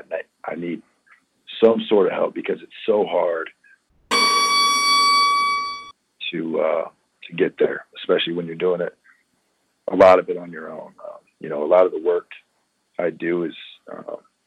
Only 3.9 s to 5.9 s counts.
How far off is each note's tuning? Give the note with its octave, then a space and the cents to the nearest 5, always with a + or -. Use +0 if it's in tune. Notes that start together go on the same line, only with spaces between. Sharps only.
C#6 +45